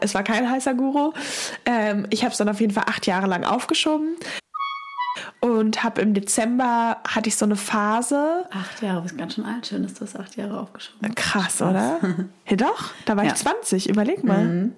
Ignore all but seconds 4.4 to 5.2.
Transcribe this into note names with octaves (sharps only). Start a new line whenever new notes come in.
D#6
C#6
B5